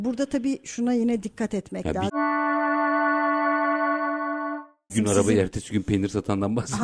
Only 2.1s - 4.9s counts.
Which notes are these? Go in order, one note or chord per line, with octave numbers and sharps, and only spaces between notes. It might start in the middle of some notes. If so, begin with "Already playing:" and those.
D4 E5 C#6 F#6